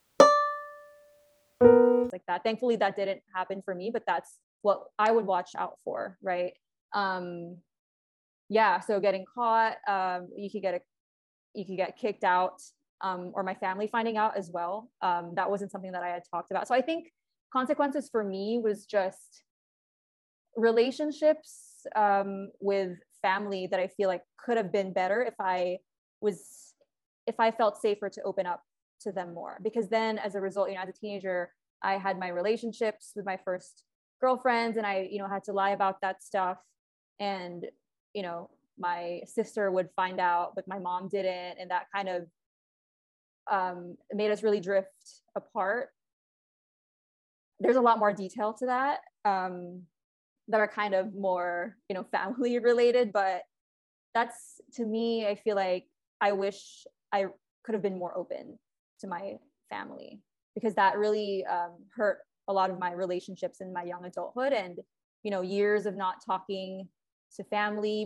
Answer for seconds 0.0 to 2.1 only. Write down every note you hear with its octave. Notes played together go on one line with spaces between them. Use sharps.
D5
B3 A#4